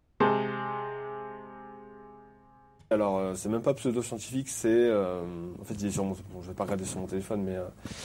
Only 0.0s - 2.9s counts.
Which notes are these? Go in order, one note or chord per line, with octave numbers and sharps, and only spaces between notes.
C3 G#3 C5 A5